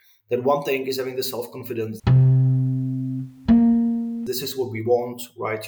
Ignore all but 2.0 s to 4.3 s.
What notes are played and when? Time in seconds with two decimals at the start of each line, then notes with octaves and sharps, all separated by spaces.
2.07 C3
3.48 A#3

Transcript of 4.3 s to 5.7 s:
This is what we want, right?